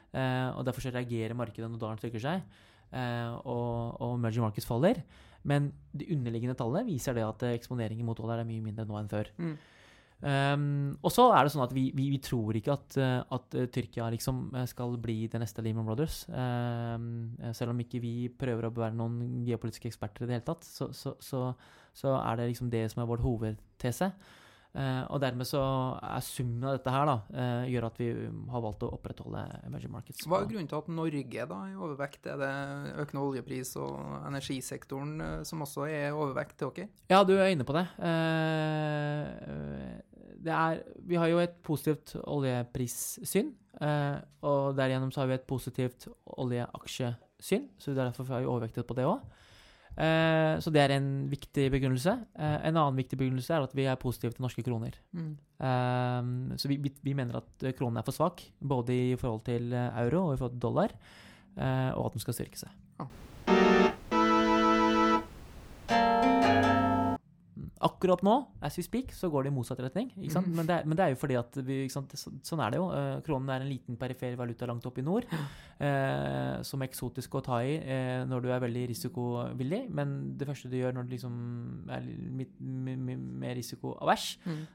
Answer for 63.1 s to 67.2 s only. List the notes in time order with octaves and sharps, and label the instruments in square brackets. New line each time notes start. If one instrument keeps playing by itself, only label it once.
[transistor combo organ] F#3 G3 A#3 D#4 A4
A3 E4 B4
[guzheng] G3 A#3 A4 C5
C4
G2 A#2 G3 G#4 G#5
A#3 A4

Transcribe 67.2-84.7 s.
Mm. Akkurat nå, as we speak, så går det i motsatt retning. Mhm. Men, det er, men det er jo fordi at vi, så- Sånn er det jo. Eh, Kronen er en liten perifer valuta langt oppe i nord, eh, som er eksotisk å ta i eh, når du er veldig risikovillig. Men det første du gjør når du liksom er litt mer risikoavers, Mm.